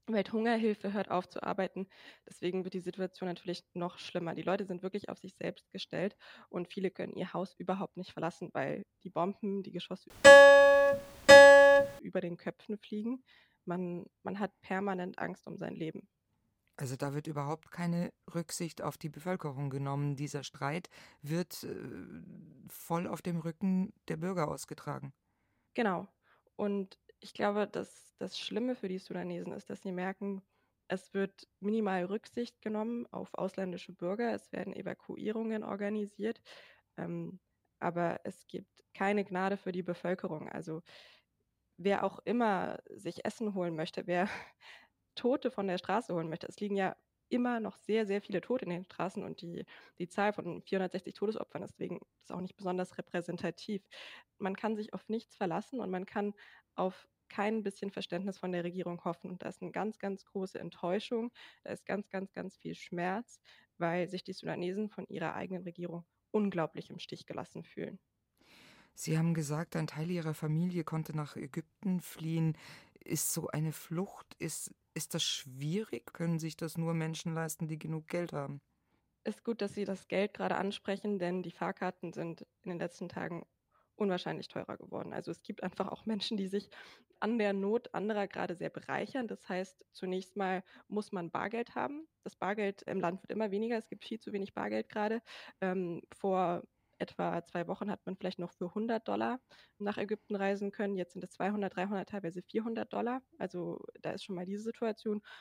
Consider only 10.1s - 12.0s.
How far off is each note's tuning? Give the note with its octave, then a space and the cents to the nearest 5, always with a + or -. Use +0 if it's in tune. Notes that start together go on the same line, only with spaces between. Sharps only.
C#4 +20
C#4 +20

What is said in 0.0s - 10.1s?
Welthungerhilfe hört auf zu arbeiten. Deswegen wird die Situation natürlich noch schlimmer. Die Leute sind wirklich auf sich selbst gestellt und viele können ihr Haus überhaupt nicht verlassen, weil die Bomben, die Geschosse